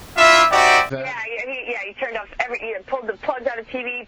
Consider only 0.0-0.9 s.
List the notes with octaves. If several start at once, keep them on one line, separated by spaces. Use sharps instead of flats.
D4 E4 F4 E5
C4 D#4 F#4 G4 D5 E5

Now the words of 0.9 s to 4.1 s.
that. Yeah, yeah, he, yeah, he turned off every, he pulled the plugs out of TV,